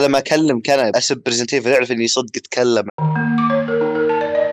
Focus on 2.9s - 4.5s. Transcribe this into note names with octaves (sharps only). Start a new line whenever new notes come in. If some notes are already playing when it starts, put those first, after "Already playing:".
D#3
A#3
D6
C#5
A#4
D#4
A#4
A5
D5
D#5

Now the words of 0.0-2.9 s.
لما أكلم كان اسب برزنتيف يعرف اني صدق اتكلم